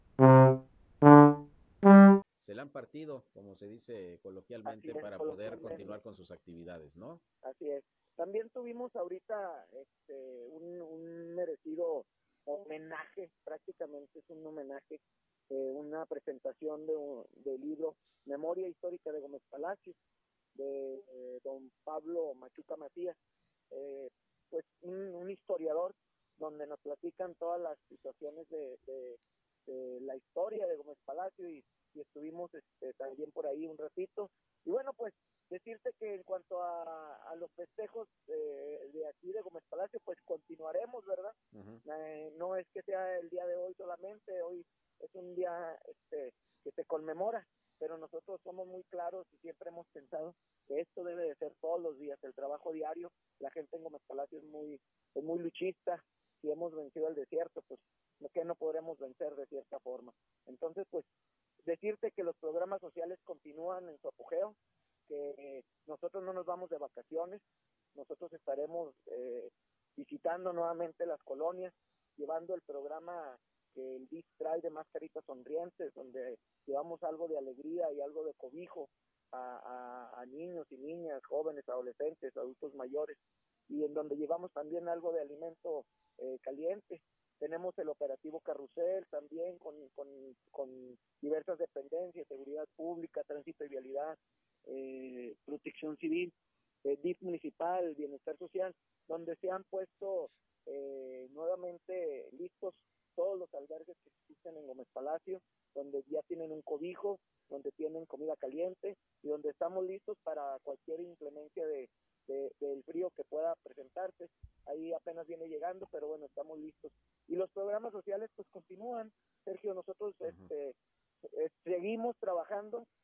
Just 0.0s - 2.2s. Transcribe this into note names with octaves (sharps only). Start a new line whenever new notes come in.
C3
D3
G3